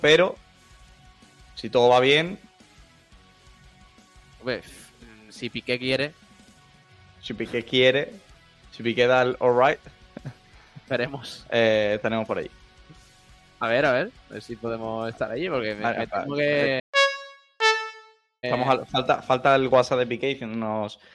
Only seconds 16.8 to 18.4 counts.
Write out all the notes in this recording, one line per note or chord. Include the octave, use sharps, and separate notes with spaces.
C#5
A4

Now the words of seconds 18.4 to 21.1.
Estamos al- falta, falta el WhatsApp de Piqué diciéndonos